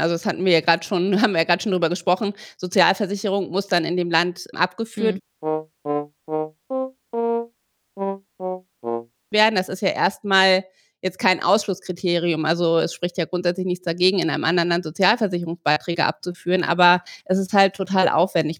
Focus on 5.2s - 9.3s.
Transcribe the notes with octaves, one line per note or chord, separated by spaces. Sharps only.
D#3
D3
D#3
C4
A#3
G3
F#3
A#2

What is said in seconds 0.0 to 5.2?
Also das hatten wir ja gerade schon, haben wir ja gerade schon drüber gesprochen. Sozialversicherung muss dann in dem Land abgeführt Mhm.